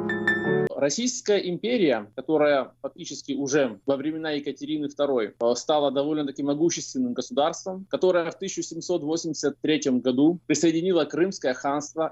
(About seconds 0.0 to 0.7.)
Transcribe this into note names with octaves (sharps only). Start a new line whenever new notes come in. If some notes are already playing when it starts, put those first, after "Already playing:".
Already playing: A2 F3 G#3
A6
A6
D3 F#3 A3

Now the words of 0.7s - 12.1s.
Российская империя, которая фактически уже во времена Екатерины II э, стала довольно-таки могущественным государством, которая в 1783 году присоединила Крымское ханство.